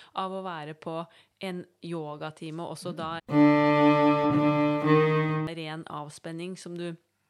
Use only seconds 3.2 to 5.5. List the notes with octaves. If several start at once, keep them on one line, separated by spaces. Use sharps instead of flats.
D3
D3
D#3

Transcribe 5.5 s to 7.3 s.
ren avspenning, som du